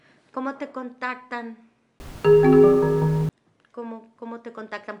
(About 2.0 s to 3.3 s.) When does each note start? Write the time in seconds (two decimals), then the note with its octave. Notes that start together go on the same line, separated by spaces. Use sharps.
2.25 D#3 G#4
2.43 C4 F#4
2.53 G#4
2.64 F#3
2.82 D#3
3.02 D#3